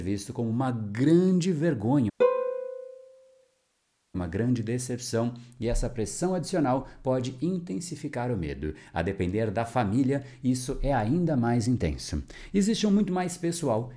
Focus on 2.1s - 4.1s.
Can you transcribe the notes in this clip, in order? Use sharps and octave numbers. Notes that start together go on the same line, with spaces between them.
B4 C5